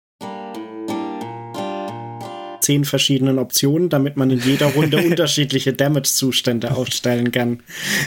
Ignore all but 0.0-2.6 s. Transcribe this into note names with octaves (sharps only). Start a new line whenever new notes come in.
G3 A#3 D4
A2
G3 A#3 D4
A#2
G3 D4 F4
A#2
G3 D4 F4